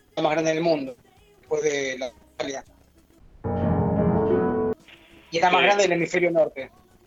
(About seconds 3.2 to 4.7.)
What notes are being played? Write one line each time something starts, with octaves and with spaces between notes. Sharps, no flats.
F#1
E2 C#3 G#3
F#1
E2 C#3 G#3
A2
F#3 B3 F#4
A2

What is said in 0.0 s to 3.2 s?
más grande del mundo, después de la Australia.